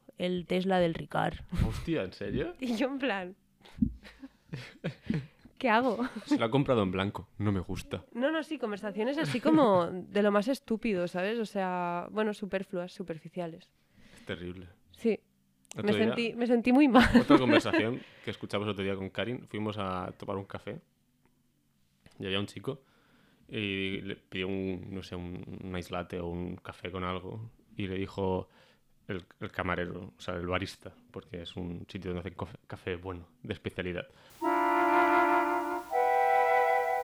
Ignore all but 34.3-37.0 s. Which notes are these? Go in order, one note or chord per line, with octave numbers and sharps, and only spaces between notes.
D4 E4 F4 A#5
B4 E5 F#5 G5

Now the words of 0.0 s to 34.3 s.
el Tesla del Ricard. Hostia, ¿en serio? Y yo en plan... ¿Qué hago? Se lo ha comprado en blanco. No me gusta. No, no, sí, conversaciones así como de lo más estúpido, ¿sabes? O sea, bueno, superfluas, superficiales. Es terrible. Sí. Me día- sentí, me sentí muy mal. Otra conversación que escuchamos otro día con Karin. Fuimos a tomar un café y había un chico y le pidió un, no sé, un, un ice latte o un café con algo y le dijo el, el camarero, o sea, el barista, porque es un sitio donde hacen café bueno, de especialidad.